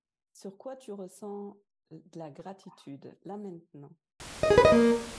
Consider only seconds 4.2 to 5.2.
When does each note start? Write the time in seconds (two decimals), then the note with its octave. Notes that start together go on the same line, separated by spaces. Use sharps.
4.43 D#5
4.50 G#4
4.58 B4
4.65 D#5
4.72 A#3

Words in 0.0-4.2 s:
sur quoi tu ressens de la gratitude là maintenant